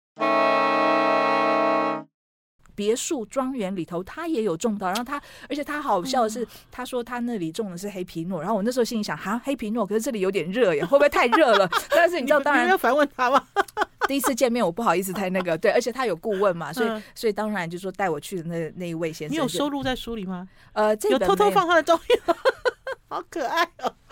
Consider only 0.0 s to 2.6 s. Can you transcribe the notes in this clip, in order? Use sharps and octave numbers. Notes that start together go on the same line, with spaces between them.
D#3 A3 C#4 D#4 E5